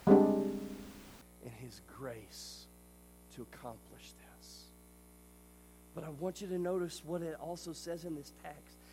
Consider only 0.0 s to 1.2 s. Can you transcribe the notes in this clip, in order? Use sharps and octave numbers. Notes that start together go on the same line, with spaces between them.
G3 G#3 C4 D4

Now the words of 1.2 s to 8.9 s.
and His grace to accomplish this. But I want you to notice what it also says in this text.